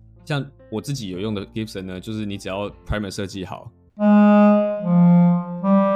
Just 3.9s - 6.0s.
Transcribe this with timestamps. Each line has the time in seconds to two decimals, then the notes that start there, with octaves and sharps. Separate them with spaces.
3.99 G#3
4.80 F3
5.62 G3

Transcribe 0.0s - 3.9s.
像我自己有用的 Gibson 呢，就是你只要 primer 设计好，